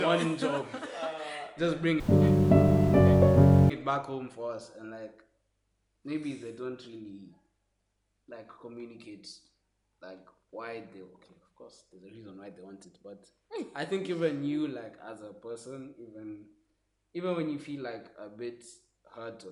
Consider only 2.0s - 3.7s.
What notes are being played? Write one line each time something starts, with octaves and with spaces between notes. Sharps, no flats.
G2 D3 F#3
G2 D3 F#3 E5
F#2 C#3 F#3 D5
D5
C#5
F#2 C#3 F#3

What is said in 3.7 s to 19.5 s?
it back home for us. And like, maybe they don't really like communicate like why they okay. Of course, there's a reason why they want it, but I think even you like as a person, even even when you feel like a bit hurt or